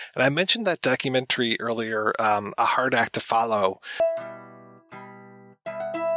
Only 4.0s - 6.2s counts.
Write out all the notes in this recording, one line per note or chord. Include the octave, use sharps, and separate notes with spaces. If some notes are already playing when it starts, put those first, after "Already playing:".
Already playing: E4 E5
B2 G3
B2 G3
B2 G3 E5
F#5
E4 E5